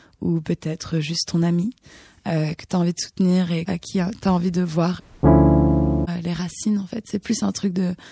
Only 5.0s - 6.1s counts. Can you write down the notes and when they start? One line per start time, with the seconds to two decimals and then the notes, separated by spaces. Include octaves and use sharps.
5.23 D2 D3 F3 C#4 E4